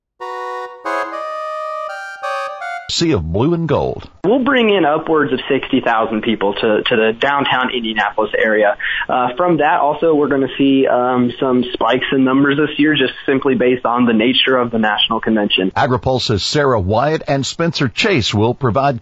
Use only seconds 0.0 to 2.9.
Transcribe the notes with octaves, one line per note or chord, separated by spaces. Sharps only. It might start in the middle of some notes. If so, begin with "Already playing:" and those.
F#4 B4 A#5
E4 G#4 C5 C#5 F#5 G#5
D5 D#5
G5 F6
C#5 D5 G5 D#6
F5 F#5